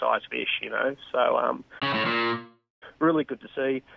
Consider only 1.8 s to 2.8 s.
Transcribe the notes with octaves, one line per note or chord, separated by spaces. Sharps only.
C#3
A2
A#2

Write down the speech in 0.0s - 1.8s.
size fish, you know. So um,